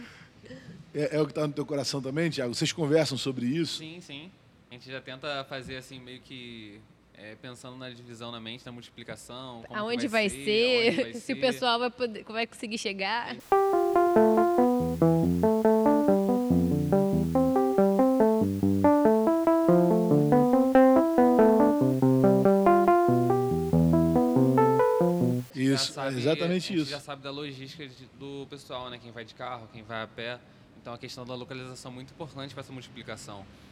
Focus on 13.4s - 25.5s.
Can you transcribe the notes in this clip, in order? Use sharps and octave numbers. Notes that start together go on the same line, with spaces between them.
G4
F4
F4
A3
F4
B3
E2
E3
F2
A3
A3
D4
G3
B3
F2
D3
G3
E2
C4
G4
G3
C4
A3
G2
G2
D4
A3
E4
E4
F3
A3
D3
B3
C4
C4
E4
B3
A3
D4
C3
C3
G3
G3
F4
F4
B2
G4
E2
E2
E4
B3
C3
A4
B4
F3
B2